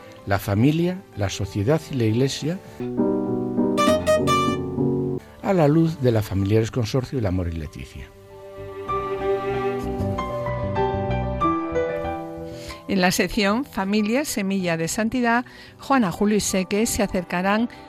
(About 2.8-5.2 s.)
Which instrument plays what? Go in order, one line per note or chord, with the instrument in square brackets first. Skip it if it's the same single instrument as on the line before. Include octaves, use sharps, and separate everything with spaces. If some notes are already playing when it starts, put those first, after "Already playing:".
Already playing: [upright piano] B2
G3 B3 D#4
B2
G3 B3 D#4
[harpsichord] D5
[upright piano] F2 [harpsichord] D#5
[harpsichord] D#5
[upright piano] C#3 F#3 A#3
[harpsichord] D5
[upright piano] F2
C#3 F#3 A#3